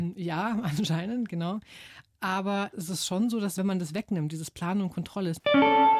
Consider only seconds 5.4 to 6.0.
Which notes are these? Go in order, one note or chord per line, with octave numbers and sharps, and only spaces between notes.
D5
C#4
A4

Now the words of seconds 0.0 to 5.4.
Ähm, ja, anscheinend, genau. Aber es ist schon so, dass wenn man das wegnimmt, dieses Planen und Kontrolle, das